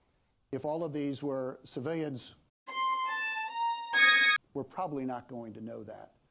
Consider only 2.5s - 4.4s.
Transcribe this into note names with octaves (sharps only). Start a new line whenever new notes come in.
C6
A5
A#5
D#6 G#6 A#6 C#7